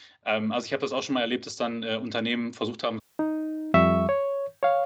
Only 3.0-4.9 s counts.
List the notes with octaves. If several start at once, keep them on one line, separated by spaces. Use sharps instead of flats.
D#4
F2 G3 E5 C#6
C#5
C#5 F5